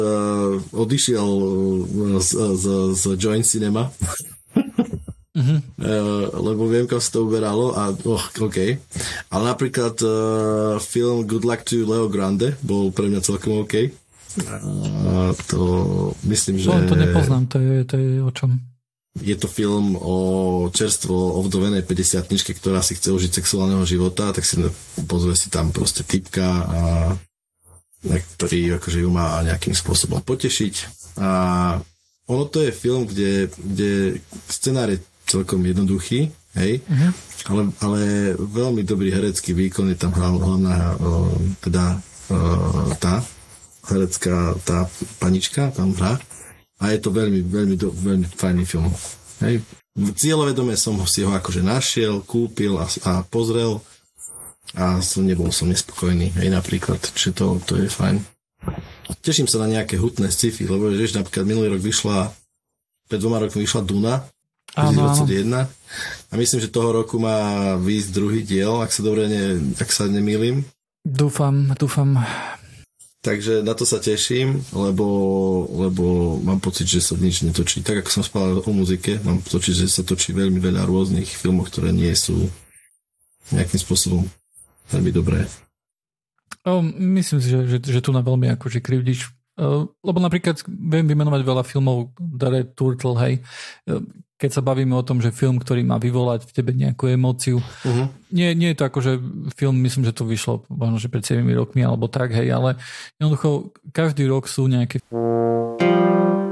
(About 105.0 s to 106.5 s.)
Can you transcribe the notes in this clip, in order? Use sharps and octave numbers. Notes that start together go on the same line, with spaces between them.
A#2
F3 G3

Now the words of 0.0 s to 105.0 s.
uh, odišiel uh, z, z, z Joint Cinema. Uh-huh. Uh, lebo viem, kam sa to uberalo a oh, OK. Ale napríklad uh, film Good Luck to Leo Grande bol pre mňa celkom OK. Uh, to myslím, že... To, to nepoznám, to je, to je o čom? Je to film o čerstvo ovdovenej 50 ktorá si chce užiť sexuálneho života, tak si pozrie si tam proste typka, a, ktorý akože ju má nejakým spôsobom potešiť. A ono to je film, kde, kde scenár je celkom jednoduchý, hej, uh-huh. ale, ale veľmi dobrý herecký výkon je tam hlavná teda tá herecká tá panička tam hrá a je to veľmi, veľmi, veľmi fajný film. Hej. Cieľovedome som si ho akože našiel, kúpil a, a pozrel a som nebol som nespokojný. Hej, napríklad, čiže to, to je fajn. Teším sa na nejaké hutné sci-fi, lebo vieš, napríklad minulý rok vyšla, pred dvoma rokmi vyšla Duna, 2021. A myslím, že toho roku má výjsť druhý diel, ak sa dobre ne, ak sa nemýlim. Dúfam, dúfam. Takže na to sa teším, lebo, lebo mám pocit, že sa nič netočí. Tak ako som spával o muzike, mám pocit, že sa točí veľmi veľa rôznych filmov, ktoré nie sú nejakým spôsobom veľmi dobré. O, myslím si, že, že, že tu na veľmi akože krivdiš. Lebo napríklad viem vymenovať veľa filmov, Dare Turtle, hej keď sa bavíme o tom, že film, ktorý má vyvolať v tebe nejakú emóciu, uh-huh. nie, nie je to ako, že film, myslím, že to vyšlo možno, že pred 7 rokmi alebo tak, hej, ale jednoducho každý rok sú nejaké